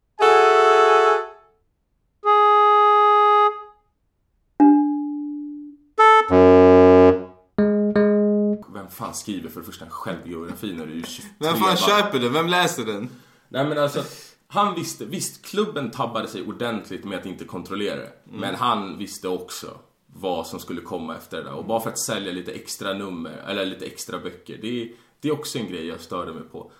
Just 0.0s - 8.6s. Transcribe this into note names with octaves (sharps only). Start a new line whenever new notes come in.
F#4 G#4 A4 E5 G#5
G#4
D4
A4
F#2
G#3
G#3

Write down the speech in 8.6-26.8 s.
Vem fan skriver för det första en självbiografi när du är 23 Vem fan bara? köper den? Vem läser den? Nej men alltså, han visste, visst klubben tabbade sig ordentligt med att inte kontrollera det. Men han visste också vad som skulle komma efter det där. Och bara för att sälja lite extra nummer, eller lite extra böcker. Det är, det är också en grej jag störde mig på.